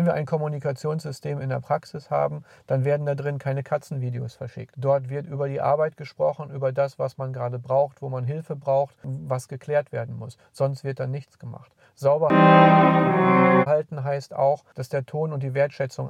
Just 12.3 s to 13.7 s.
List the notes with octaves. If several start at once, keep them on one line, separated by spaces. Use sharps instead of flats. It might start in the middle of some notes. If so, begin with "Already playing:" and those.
Already playing: E3 G3 C4 D#4
C3 F#3 C4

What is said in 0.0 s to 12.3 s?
wir ein Kommunikationssystem in der Praxis haben, dann werden da drin keine Katzenvideos verschickt. Dort wird über die Arbeit gesprochen, über das, was man gerade braucht, wo man Hilfe braucht, was geklärt werden muss. Sonst wird dann nichts gemacht. Sauber